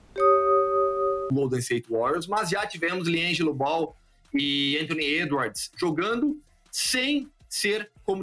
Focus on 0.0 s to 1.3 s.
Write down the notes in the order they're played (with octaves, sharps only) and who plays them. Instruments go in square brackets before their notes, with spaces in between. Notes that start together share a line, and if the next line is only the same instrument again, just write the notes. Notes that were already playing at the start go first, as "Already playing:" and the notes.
[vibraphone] G4 C#5 D#6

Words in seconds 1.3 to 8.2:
Golden State Warriors, mas já tivemos Liangelo Ball e Anthony Edwards jogando sem ser como